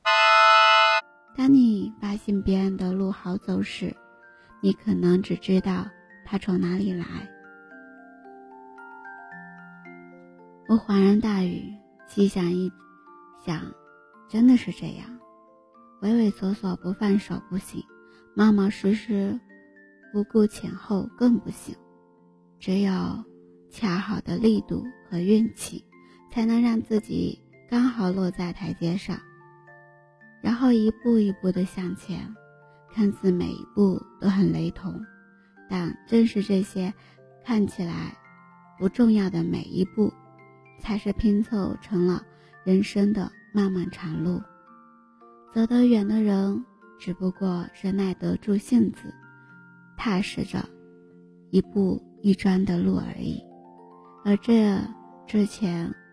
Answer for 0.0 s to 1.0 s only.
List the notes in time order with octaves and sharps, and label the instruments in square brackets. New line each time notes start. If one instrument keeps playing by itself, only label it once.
[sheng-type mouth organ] E5 A5 C6 D#6 E6 F#6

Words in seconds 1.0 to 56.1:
当你发现别人的路好走时，你可能只知道他从哪里来。”我恍然大悟，细想一想，真的是这样。畏畏缩缩不放手不行，冒冒失失不顾前后更不行。只有恰好的力度和运气，才能让自己刚好落在台阶上，然后一步一步的向前。看似每一步都很雷同，但正是这些看起来不重要的每一步。才是拼凑成了人生的漫漫长路，走得远的人只不过是耐得住性子，踏实着一步一砖的路而已。而这之前，